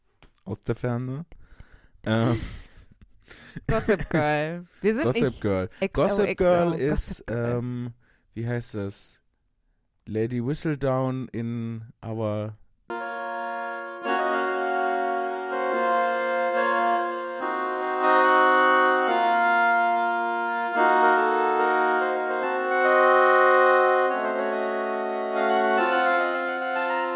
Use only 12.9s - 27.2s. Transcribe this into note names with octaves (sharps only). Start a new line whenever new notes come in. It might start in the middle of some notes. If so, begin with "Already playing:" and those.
Already playing: A#3 F4
C#5
A#3 C#4 F#4 C#5
D#5
F5
F5
A#4
C5
A#3 F4
C#5
C5
C4 D#4 F#4
C5
D#5
F#5
A#3 F4 F5
A#3 D#4 F#4 F5
A#4
A4
A#4
C5
A#4
C5
C4 F#4 A5
F#5
D#5
A3 C#4 F#4 C#5
C5
C#5
D#5
F5
F#5
F#5
C4 F4 A5
F#5
F5
D#5
F5
F#5
F#5
A5
A#5